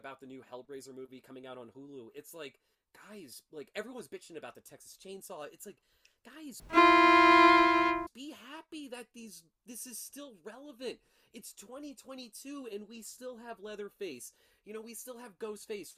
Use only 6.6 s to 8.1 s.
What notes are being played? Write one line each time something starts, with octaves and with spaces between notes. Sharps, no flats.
E4 F4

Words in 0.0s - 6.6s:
about the new Hellraiser movie coming out on Hulu. It's like, guys, like everyone's bitching about the Texas Chainsaw. It's like, guys,